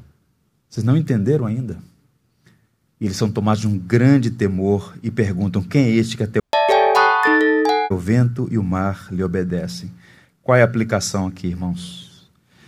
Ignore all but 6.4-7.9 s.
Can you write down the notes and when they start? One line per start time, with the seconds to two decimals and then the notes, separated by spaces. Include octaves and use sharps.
6.53 D5 E5 A5
6.69 G4 A4 C#5 G5 G#5
6.95 F#5 A5 B5 C#6 D#6 F#6
7.23 D#4 A4 A6
7.41 A4
7.65 F#5 G#5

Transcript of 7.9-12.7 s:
o vento e o mar lhe obedecem? Qual é a aplicação aqui, irmãos?